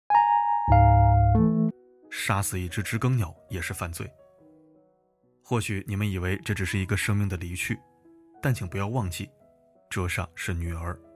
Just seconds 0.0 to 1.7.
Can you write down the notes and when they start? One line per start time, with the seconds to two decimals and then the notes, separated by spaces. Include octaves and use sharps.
0.10 G#5 A#5
0.68 C#2 G#2 F5
1.35 E3 A3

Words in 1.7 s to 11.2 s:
杀死一只知更鸟也是犯罪。或许你们以为这只是一个生命的离去，但请不要忘记，这莎是女儿，